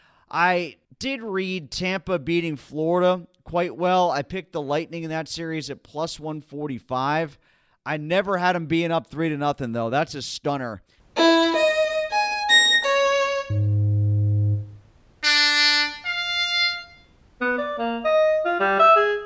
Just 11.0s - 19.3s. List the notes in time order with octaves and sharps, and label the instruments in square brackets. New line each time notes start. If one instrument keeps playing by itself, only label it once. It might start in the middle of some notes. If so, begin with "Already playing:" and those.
[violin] E4
D#5
G#5
A#6
C#5
[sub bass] G#2
[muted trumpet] D4
F5
[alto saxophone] B3
D5
A#3
D#5
F4
G3
E5
G#4